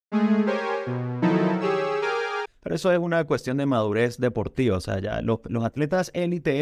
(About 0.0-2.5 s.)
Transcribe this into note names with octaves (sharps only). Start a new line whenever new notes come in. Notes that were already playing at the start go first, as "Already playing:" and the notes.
G#3 A3 G#4
G4 A#4 C5 C#5 G#5
B2
D#3 F3 F#3 D#4 E4 A4
G4 G#4 C#5 E6
G#4 A#4 G5 G#5 D6 F6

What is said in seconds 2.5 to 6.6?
Pero eso es una cuestión de madurez deportiva, o sea, ya los, los atletas élite,